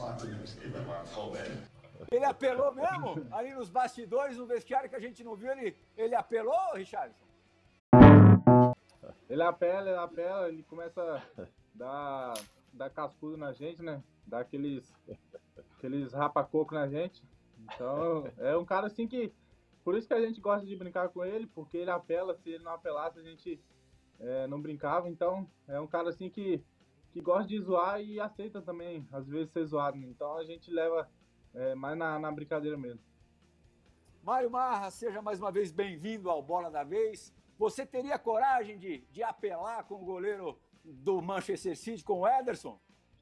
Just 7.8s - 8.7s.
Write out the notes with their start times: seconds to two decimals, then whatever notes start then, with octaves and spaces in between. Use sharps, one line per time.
7.93 B2
8.00 G#2 D3 F#3 B3
8.47 B2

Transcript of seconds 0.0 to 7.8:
Ele vai matar o. Ele apelou mesmo? Ali nos bastidores, no vestiário que a gente não viu, ele, ele apelou, Richardson?